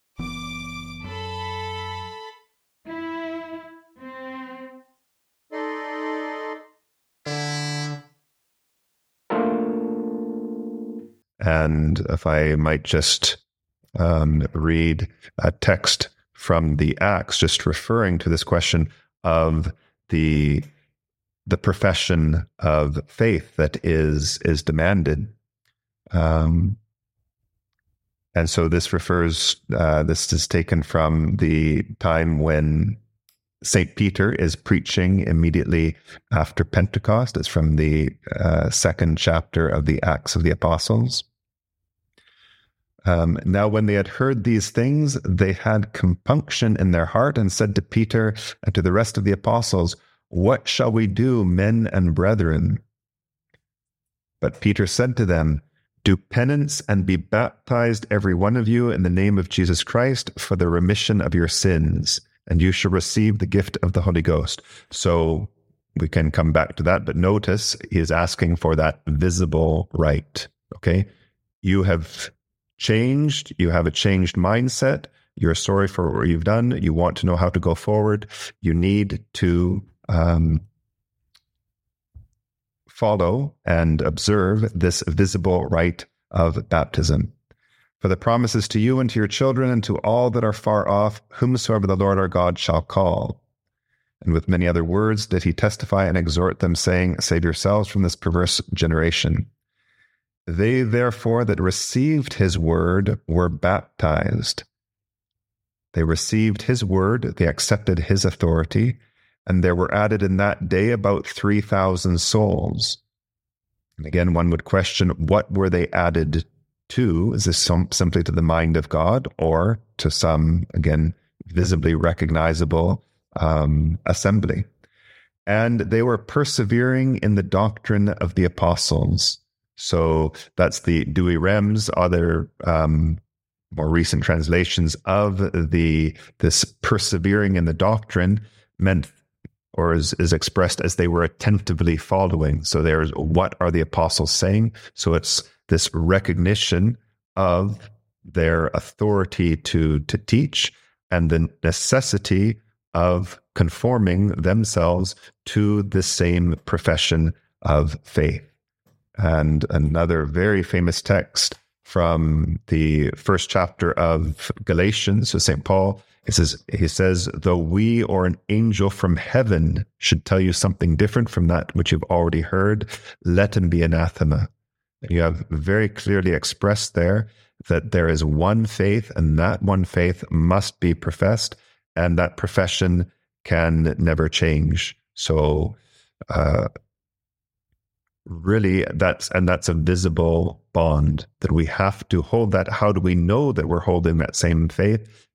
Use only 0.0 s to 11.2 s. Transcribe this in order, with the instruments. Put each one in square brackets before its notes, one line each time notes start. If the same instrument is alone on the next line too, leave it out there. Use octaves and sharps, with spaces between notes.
[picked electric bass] F#1 E3 B3 [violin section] D6
[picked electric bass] F#2 [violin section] A4 B5
[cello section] E4
C4
[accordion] D#4 A4 D5 D#5 C6
[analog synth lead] D3 [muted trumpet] E4
[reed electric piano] A3 A#3 D4 F4 A4 A#4